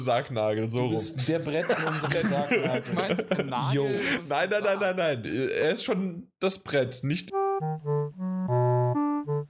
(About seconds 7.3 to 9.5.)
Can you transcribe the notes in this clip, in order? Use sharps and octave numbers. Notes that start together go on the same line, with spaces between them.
G4
D#3
D3
F#3
B2
D4
D3